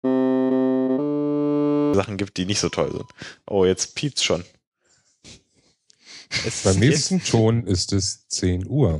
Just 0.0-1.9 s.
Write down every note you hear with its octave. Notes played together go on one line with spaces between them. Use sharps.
C3
C3
C3
D3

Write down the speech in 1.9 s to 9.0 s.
Sachen gibt, die nicht so toll sind. Oh, jetzt piept's schon. Es Beim nächsten Ton ist es 10 Uhr.